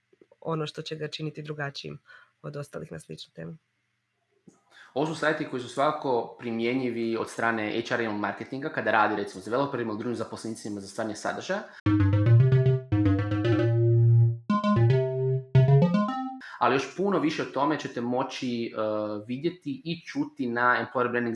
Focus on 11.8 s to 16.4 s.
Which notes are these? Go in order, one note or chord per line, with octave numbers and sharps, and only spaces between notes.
G#2
G2
G#2
A#2
C3
C3
C3
G#2
G2
G#2
G#2
A#2
G#2
A#2
G#3
G#3
A#2
C3
C3
C#3
F3
G#3
C4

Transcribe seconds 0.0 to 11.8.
ono što će ga činiti drugačijim od ostalih na sličnu temu. Ovo su sajti koji su svakako primjenjivi od strane HR i marketinga kada radi recimo s developerima ili drugim zaposlenicima za stvaranje sadržaja,